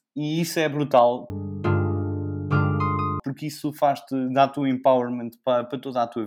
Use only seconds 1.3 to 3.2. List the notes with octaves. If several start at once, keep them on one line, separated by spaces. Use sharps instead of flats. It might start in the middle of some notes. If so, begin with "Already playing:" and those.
Already playing: G2 D3 G#3 D4
G2 D3 G#3 D4 F4
G2 D3 G#3 D4 F4 D6 F6
C6 D#6
D#6